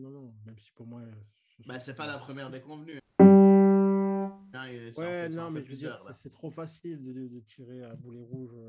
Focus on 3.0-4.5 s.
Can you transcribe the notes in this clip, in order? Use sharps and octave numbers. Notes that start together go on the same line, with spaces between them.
G3